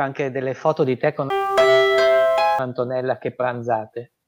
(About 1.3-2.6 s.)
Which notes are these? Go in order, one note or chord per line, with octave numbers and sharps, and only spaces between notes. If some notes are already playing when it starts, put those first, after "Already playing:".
Already playing: G4
E5
C5
G#5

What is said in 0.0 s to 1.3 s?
anche delle foto di te con